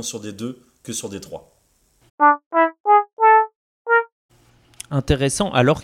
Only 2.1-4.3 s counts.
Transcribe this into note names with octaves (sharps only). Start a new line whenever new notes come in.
D4
E4
G#4
A4
A#4